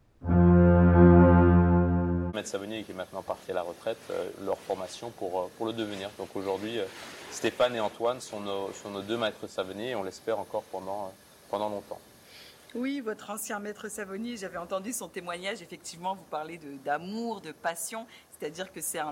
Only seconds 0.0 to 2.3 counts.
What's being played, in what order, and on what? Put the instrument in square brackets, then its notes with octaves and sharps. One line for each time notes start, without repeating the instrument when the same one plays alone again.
[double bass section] F2 F3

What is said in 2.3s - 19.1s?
maître savonnier qui est maintenant parti à la retraite leur formation pour, pour le devenir. Donc aujourd'hui Stéphane et Antoine sont nos, sont nos deux maîtres savonniers et on l'espère encore pendant, pendant longtemps. Oui, votre ancien maître savonnier, j'avais entendu son témoignage. Effectivement, vous parlez d'amour, de, passion. C'est-à-dire que c'est un